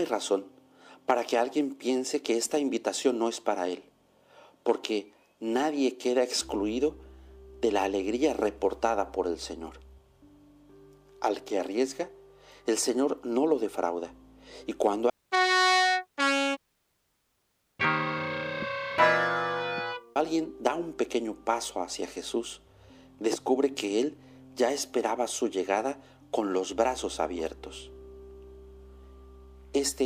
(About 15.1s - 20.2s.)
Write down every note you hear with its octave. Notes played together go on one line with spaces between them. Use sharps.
F#4
C#4
D#3 A#3 G4 C5 C#5
A#2 E3 C4 E4 B4 D#5 B5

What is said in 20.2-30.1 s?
alguien da un pequeño paso hacia Jesús, descubre que Él ya esperaba su llegada con los brazos abiertos. Este